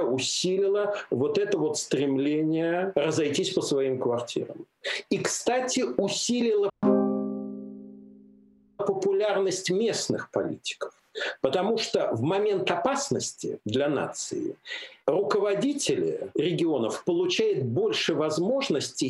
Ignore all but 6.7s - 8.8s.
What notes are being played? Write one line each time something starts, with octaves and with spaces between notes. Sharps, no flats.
G#3 C4 G4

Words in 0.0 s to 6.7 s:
усилила вот это вот стремление разойтись по своим квартирам. И, кстати, усилила